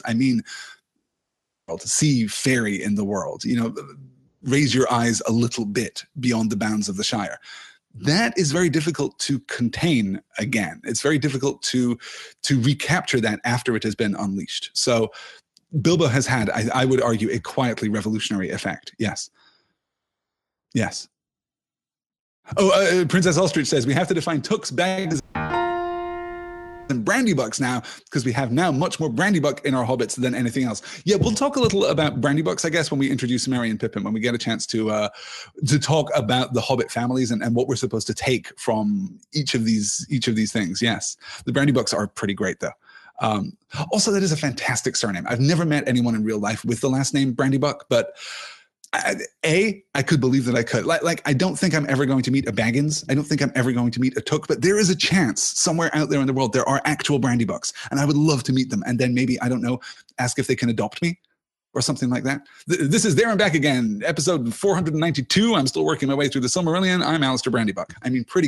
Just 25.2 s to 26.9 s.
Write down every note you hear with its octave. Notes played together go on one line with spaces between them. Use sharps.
D#2
F4 A#5